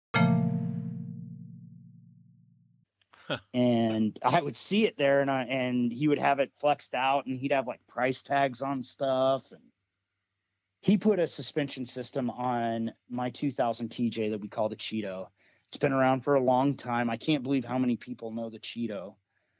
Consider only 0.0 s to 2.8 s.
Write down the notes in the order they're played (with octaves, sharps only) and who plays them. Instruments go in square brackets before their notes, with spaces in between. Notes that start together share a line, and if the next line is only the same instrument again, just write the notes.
[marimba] A#2 C#3 E3 F3 A3 A#3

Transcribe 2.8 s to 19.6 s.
and I would see it there, and I and he would have it flexed out, and he'd have like price tags on stuff, and he put a suspension system on my 2000 TJ that we call the Cheeto, it's been around for a long time. I can't believe how many people know the Cheeto.